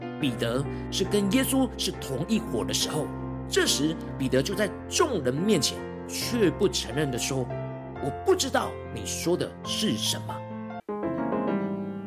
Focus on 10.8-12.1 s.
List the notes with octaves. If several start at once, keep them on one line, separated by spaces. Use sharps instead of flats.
G#3
F1 F2 C#3 E3 C4 E4
A#3 C#4
G#3 C4
G#1 G#2 E3 G3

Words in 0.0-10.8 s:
彼得是跟耶稣是同一伙的时候，这时彼得就在众人面前却不承认的说：“我不知道你说的是什么。”